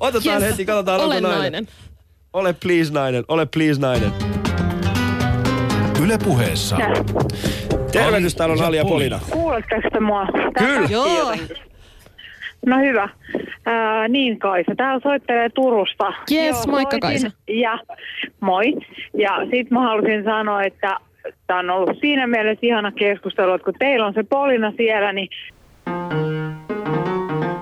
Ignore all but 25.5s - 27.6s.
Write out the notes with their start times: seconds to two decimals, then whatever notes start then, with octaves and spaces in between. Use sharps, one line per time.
25.87 F3
26.11 D#3
26.69 G#3
26.86 D#3
26.93 F3
27.05 F#3
27.29 D#3
27.42 F3